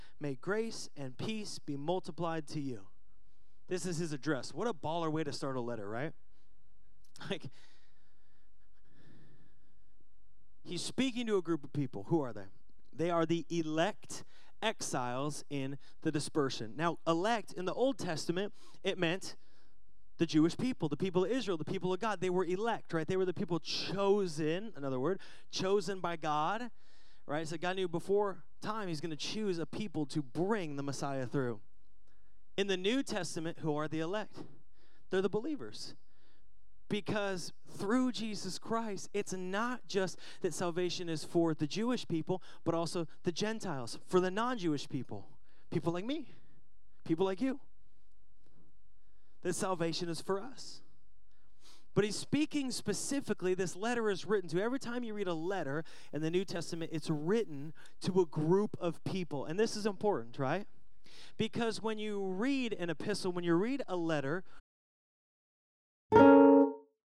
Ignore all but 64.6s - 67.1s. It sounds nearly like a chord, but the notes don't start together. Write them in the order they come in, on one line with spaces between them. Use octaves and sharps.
A4 A#4 C#4